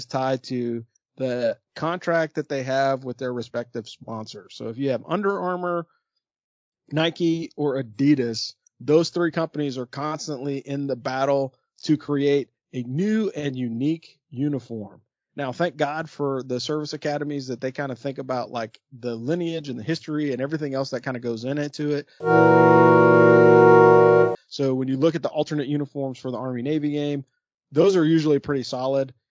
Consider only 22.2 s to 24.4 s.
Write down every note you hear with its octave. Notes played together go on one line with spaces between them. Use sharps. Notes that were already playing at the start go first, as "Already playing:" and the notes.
A#2 E3 F#4 A#4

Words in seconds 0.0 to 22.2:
tied to the contract that they have with their respective sponsors. So if you have Under Armour, Nike, or Adidas, those three companies are constantly in the battle to create a new and unique uniform. Now, thank God for the service academies that they kind of think about like the lineage and the history and everything else that kind of goes into it.